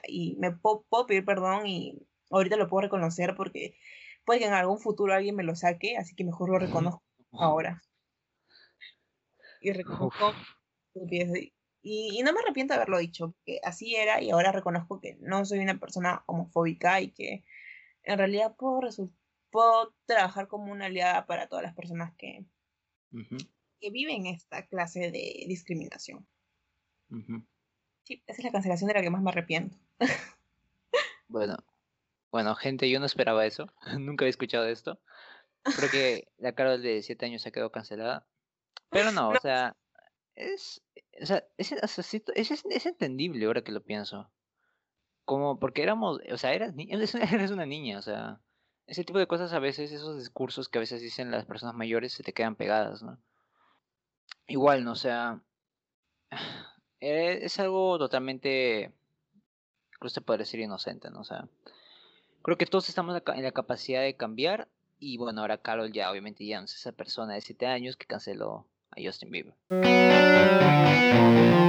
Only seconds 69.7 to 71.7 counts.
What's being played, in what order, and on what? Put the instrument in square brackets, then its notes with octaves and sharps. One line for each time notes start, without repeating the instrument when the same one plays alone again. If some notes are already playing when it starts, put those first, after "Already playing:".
Already playing: [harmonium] F#3
[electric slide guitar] B3
D4
G3
[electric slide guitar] D3 [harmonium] F3
[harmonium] F3
[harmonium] E3 [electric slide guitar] B3
[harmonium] F3
[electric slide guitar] A#2 [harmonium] F3
[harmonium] D#3
[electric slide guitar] F3
[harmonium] D#3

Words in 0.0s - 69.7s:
Y me puedo, puedo pedir perdón y ahorita lo puedo reconocer porque puede que en algún futuro alguien me lo saque, así que mejor lo reconozco ahora. Y reconozco. Y, y no me arrepiento de haberlo dicho, porque así era y ahora reconozco que no soy una persona homofóbica y que en realidad puedo, trabajar como una aliada para todas las personas que, que viven esta clase de discriminación. Sí, esa es la cancelación de la que más me arrepiento. Bueno, bueno, gente, yo no esperaba eso. Nunca había escuchado esto. Creo que la Carol de 7 años se quedó cancelada. Pero no, o No. sea, es, o sea, es, o sea, es, es- es entendible ahora que lo pienso. Como, porque éramos, o sea, eras, eres, una niña, o sea, ese tipo de cosas a veces, esos discursos que a veces dicen las personas mayores se te quedan pegadas, ¿no? Igual, ¿no? O sea, eh, es algo totalmente, creo que se podría decir inocente, ¿no? O sea, creo que todos estamos en la capacidad de cambiar y bueno, ahora Carol ya obviamente ya no es esa persona de 7 años que canceló a Justin Bieber.